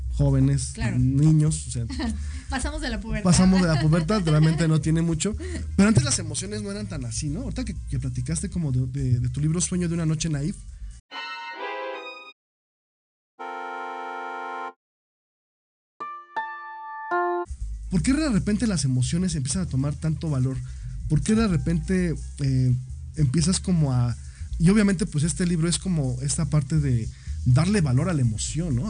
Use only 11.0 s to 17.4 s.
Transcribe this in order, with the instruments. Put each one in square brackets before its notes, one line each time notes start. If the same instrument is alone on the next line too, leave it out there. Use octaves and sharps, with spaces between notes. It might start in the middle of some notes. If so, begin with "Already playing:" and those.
[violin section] A#5 C6 E6 F#6 A#6 C7
E4 G4 G#4 B4 C5
D#6
[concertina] C4 F4 A4 A#4
[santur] D5
A5
F4